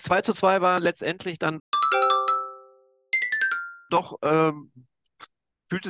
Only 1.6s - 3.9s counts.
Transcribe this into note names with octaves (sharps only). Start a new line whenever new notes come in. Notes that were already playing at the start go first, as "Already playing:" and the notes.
D6
E6
G4 C5 G5 F6
E6
D6
E6
C7
B6
A6
G6
F6